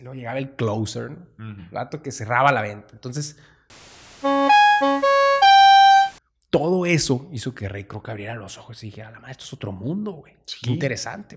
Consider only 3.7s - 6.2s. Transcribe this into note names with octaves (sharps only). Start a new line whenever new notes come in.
C#4
G#5
C#4
C#5
G5